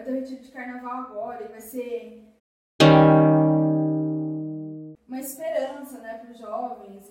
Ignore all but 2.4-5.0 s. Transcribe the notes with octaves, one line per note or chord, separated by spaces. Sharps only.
D#3 G3 C#4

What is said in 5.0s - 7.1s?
uma esperança, né, para os jovens,